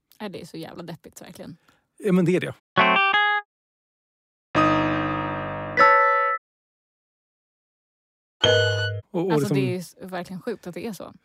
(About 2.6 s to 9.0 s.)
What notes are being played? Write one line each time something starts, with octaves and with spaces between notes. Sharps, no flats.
F#3 A3 C4
G4
G#4
G1 D#4 D#6
B4 C#5 A5 E6 A6 B6
G#2 A#4 B4 D#5 F#6 G7